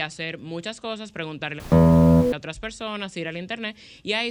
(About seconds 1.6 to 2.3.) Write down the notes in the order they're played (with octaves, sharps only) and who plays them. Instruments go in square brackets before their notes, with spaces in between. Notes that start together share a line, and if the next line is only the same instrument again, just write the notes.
[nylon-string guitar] E2